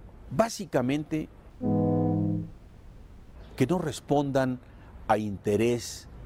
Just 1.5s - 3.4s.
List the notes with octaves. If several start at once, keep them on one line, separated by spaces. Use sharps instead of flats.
G#2 E3 G#3 B3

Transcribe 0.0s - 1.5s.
básicamente